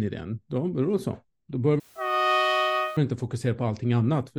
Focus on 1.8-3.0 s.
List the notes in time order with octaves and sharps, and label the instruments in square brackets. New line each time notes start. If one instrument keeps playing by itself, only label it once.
[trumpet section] F#4 D#5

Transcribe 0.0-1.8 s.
i den, då, då så. Då behöver